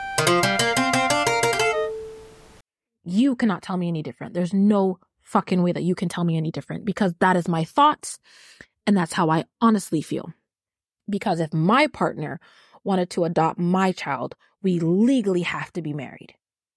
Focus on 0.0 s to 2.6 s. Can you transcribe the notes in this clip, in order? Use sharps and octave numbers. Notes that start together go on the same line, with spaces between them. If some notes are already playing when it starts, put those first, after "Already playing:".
Already playing: G5
D#3
F3 F5
G3
A#3
C4
C4
D4
A#4
A#4
G4
A4 F5
D#5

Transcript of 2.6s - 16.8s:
You cannot tell me any different. There's no fucking way that you can tell me any different because that is my thoughts and that's how I honestly feel. Because if my partner wanted to adopt my child, we legally have to be married.